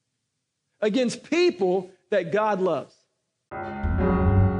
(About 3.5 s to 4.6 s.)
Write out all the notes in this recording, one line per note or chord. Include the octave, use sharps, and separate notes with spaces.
C#2
F2
C#3 F#3
F#2
G2
F#2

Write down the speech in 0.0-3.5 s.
against people that God loves,